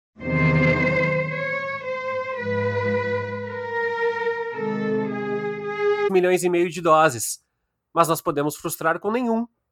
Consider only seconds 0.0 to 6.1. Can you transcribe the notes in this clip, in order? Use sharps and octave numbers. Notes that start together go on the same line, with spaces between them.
E2 C3 D#3 F#3 C5
C#5
C5
G#2 F3 G#3 B4
A#4
C3 D#3 G#3 A4
G#4
G#4